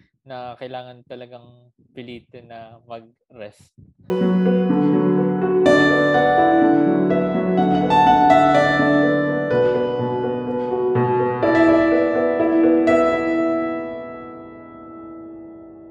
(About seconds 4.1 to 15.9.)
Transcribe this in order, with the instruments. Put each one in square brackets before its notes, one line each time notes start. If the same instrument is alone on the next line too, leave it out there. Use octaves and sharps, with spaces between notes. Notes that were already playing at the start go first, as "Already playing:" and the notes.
Already playing: [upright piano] F#3 F#4 [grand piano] B4
[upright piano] F#3
B3
D3
F#3
B3
F#4
[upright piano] D3 [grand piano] D5
[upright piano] B3
[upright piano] B3 [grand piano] F#5
[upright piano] E4
D3
F#3
[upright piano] B3 [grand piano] E5
[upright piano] F#3
[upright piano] D3 [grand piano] F#5
[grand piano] F#5
[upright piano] B3
[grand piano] A5
[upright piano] D3 [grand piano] F#5
[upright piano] D3 [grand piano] E5
[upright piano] D3 [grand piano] D5
[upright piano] D3
B3
B3
[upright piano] B2 [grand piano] B4
[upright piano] B3
B2
B3
B3
F#4
B2
B3
[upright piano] E4 [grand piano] D5
[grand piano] E5
[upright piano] E4 [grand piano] D5
[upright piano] B3
B3
E4
B3
[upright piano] B3 [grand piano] E5
[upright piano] E4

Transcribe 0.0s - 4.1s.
na kailangan talagang pilitin na mag-rest.